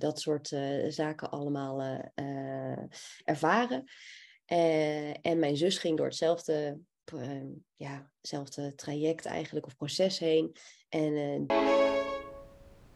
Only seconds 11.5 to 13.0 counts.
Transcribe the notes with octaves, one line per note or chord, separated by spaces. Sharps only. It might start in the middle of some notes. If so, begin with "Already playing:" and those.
Already playing: A3 C#4 E4 G#4
C#5